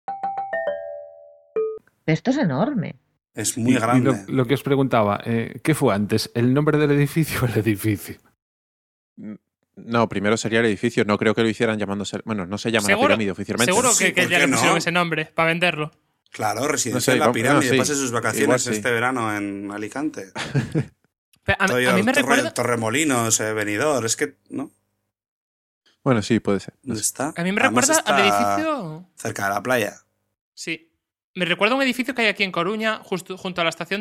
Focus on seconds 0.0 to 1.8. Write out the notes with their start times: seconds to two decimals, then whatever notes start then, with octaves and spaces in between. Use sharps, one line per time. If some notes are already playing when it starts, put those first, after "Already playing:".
0.08 G5
0.23 G5
0.38 G5
0.53 E5
0.67 D5
1.56 A4